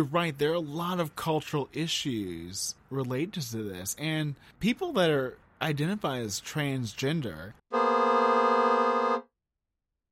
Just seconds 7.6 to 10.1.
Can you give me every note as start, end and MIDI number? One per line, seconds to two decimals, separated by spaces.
7.73 9.15 58
7.73 9.15 59
7.73 9.15 68
7.73 9.15 72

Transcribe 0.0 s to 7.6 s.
right. There are a lot of cultural issues related to this, and people that are identify as transgender